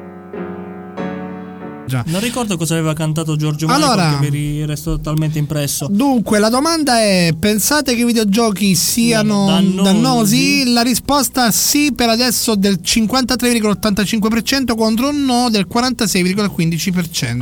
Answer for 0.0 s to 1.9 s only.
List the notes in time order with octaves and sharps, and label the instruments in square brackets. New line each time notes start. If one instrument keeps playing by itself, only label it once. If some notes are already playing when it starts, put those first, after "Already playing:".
Already playing: [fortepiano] F#2 F3 G#3 C#5
F#2 F3 G#3
F#2 D3 F#3 A3 C#5
D3 F#3 A3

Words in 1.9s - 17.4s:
già. Non ricordo cosa aveva cantato George Allora- Michael, che mi resto totalmente impresso. Dunque, la domanda è: pensate che i videogiochi siano Dannosi? dannosi? La risposta sì, per adesso del 53,85% contro un no del 46,15%.